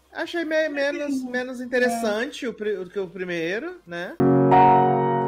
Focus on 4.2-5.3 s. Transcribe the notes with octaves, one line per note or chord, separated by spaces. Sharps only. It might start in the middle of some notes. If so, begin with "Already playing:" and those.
Already playing: C#3 F#3 A#3
F#5 A#5